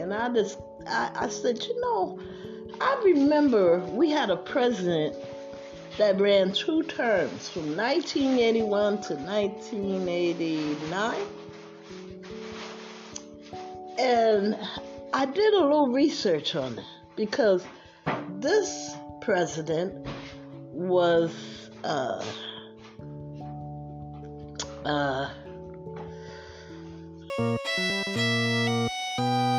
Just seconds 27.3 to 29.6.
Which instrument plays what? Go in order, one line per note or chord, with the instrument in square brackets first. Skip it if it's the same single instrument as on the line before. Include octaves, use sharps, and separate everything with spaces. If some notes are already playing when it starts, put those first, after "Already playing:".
Already playing: [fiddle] C#5
[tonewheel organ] A#2 A#3
[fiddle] E5
[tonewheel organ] F#3
G3
G3
[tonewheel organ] A#2 A#3 [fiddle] E5
[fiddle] F#5
[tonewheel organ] B2 B3 [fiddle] G5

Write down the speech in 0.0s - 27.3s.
And I just, I, I said, you know, I remember we had a president that ran two terms from 1981 to 1989. And I did a little research on it because this president was uh, uh,